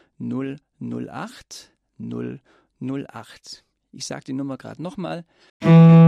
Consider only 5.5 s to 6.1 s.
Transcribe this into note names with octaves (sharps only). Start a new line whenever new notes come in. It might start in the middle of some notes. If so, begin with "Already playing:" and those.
E3